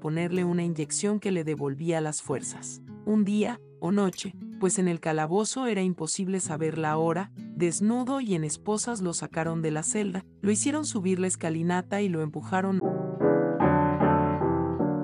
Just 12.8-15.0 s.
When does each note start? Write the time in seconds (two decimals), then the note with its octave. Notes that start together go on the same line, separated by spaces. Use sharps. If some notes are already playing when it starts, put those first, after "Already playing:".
12.81 C3 D#3 F#3
13.20 C#3 E3 G#3 B3 D4
13.60 F2 D3 F#3
14.00 F2 D3 F#3 A3
14.40 F2 C3 E3
14.79 D3 F#3 A#3 D4